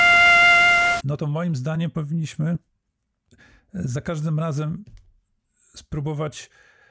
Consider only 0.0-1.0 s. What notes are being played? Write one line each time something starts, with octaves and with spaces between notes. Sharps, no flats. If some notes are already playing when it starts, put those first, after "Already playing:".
Already playing: F5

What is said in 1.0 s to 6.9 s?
no to moim zdaniem powinniśmy za każdym razem spróbować